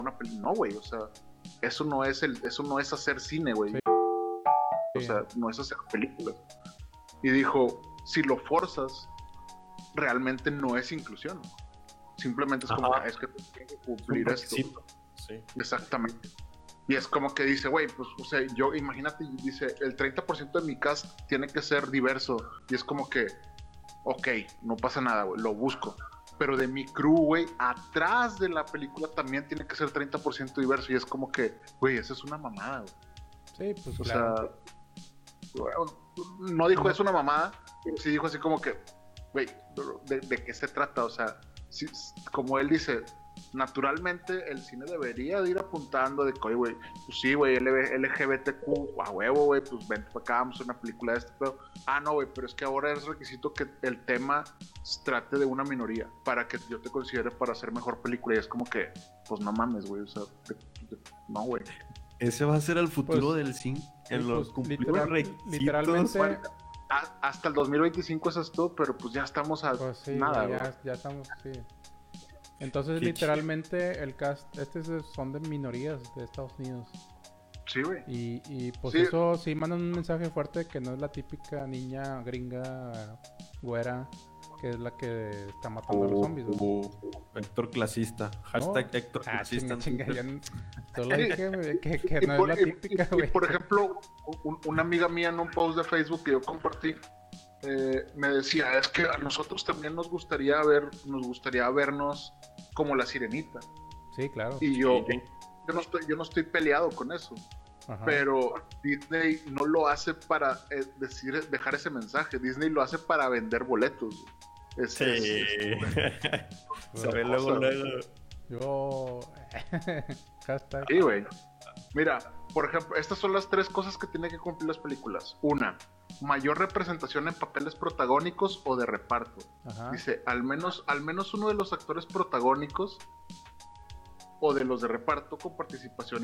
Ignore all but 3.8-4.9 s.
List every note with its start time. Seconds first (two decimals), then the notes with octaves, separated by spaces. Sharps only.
3.86 F4 A4 G5 D6
4.45 D5 F#5 G#5 A5 D6
4.72 E5